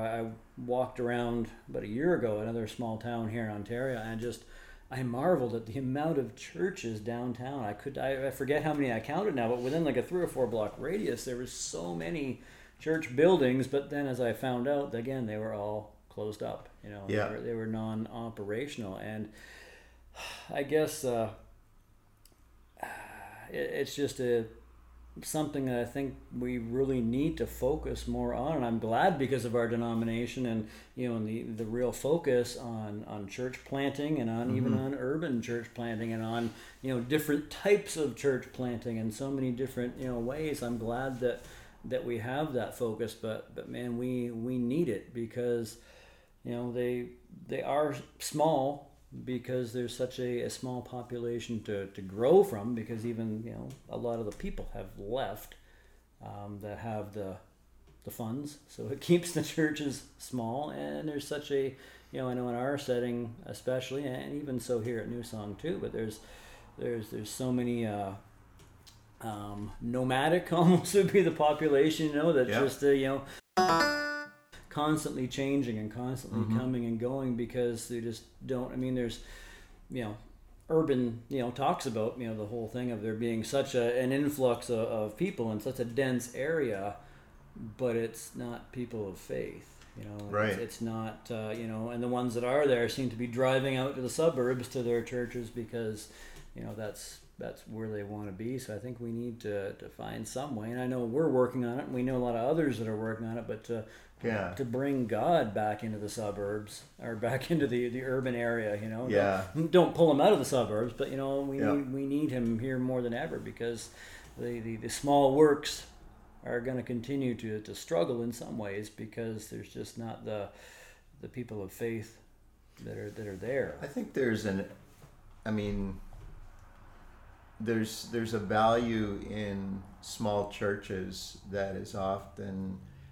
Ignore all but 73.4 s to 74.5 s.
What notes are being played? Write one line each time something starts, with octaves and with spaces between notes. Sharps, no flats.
F#3
E3
D4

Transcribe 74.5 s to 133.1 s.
constantly changing and constantly mm-hmm. coming and going because they just don't I mean there's you know urban you know talks about you know the whole thing of there being such a, an influx of, of people in such a dense area but it's not people of faith you know? Right. it's, it's not uh, you know and the ones that are there seem to be driving out to the suburbs to their churches because you know that's that's where they want to be. So i think we need to, to find some way. And i know we're working on it and we know a lot of others that are working on it but to yeah. to bring God back into the suburbs or back into the, the urban area, you know. Yeah. Don't, don't pull him out of the suburbs, but you know, we yeah. need we need him here more than ever because the, the, the small works are going to continue to, to struggle in some ways because there's just not the the people of faith that are that are there. I think there's an I mean there's there's a value in small churches that is often